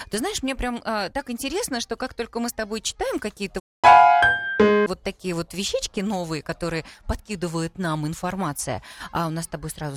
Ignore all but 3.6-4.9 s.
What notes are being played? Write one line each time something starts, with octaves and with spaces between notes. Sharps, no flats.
F5 F#5 G#5 B5
G6
G#3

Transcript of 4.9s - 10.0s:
вот такие вот вещички новые, которые подкидывает нам информация, а у нас с тобой сразу